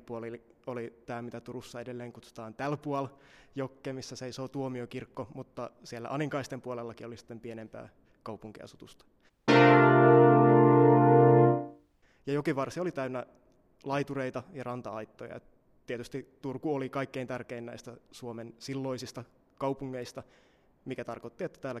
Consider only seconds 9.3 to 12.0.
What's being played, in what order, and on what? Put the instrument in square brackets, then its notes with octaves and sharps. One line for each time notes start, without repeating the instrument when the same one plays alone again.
[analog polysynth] C3 A3 D4 F4 A#4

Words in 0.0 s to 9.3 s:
puoli oli tämä, mitä Turussa edelleen kutsutaan Tälpual, jokke, missä seisoo tuomiokirkko, mutta siellä Aninkaisten puolellakin oli sitten pienempää kaupunkiasutusta.